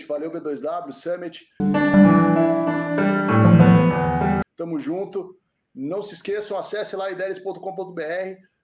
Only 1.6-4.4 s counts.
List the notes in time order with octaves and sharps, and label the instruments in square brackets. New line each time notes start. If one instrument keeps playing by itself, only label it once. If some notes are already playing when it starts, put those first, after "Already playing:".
Already playing: [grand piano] D3 [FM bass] G3
[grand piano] D4
[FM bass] G3
[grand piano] E3 [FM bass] F3
[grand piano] E4
[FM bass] E3 [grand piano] D4
[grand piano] G3
[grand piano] A2 [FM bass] F3
[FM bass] F3
E3
[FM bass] F3 [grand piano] B3
[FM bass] E3
[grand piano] E2 [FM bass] D3
[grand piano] G3